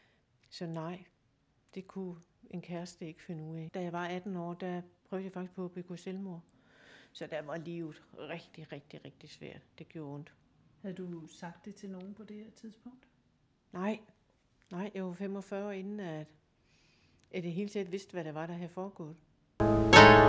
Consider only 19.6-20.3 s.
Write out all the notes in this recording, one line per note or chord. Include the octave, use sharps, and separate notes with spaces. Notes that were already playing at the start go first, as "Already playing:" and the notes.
Already playing: A2 G#3
A2 G#3 D#4 A4 C#5